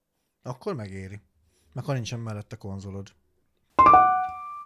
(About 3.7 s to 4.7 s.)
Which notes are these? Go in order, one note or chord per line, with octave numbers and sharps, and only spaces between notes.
C6
D6
F#5